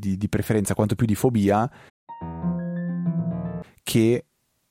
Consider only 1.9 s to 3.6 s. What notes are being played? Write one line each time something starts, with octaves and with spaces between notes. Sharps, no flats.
A#5
E2
F3
G#6
A6
C4
E3
A#2
D#2
A4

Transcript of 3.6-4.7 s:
che